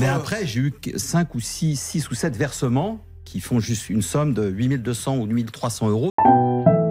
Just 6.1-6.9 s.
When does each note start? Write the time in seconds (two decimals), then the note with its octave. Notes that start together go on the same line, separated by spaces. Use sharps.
6.18 A5
6.25 B2 B3 G5
6.66 E3 A3 E5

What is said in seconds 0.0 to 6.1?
Mais après, j'ai eu 5 ou 6, 6 ou 7 versements qui font juste une somme de 8200 ou 1300 euros.